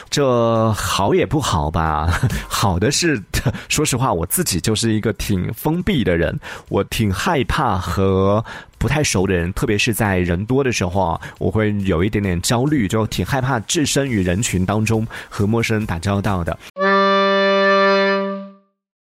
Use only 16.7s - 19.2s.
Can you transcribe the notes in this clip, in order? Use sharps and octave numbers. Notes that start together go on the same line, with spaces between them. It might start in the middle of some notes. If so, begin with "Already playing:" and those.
G3 D5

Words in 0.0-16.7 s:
这好也不好吧？好的是，说实话，我自己就是一个挺封闭的人，我挺害怕和。不太熟的人，特别是在人多的时候啊，我会有一点点焦虑，就挺害怕置身于人群当中和陌生人打交道的。